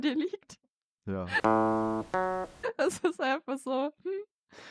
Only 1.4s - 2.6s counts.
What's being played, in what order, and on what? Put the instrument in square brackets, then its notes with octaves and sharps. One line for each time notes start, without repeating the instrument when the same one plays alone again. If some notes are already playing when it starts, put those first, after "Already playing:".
[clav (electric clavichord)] A2
F#3